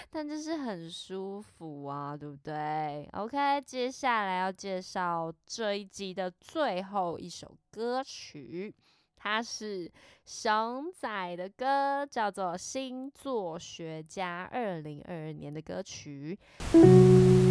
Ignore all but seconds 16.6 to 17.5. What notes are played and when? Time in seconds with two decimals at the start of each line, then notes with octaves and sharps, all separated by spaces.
16.74 E4
16.83 C3 F#3 F#4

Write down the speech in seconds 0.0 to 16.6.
但就是很舒服啊，对不对？OK，接下来要介绍这一集的最后一首歌曲，它是熊仔的歌，叫做《星座学家》，二零二二年的歌曲。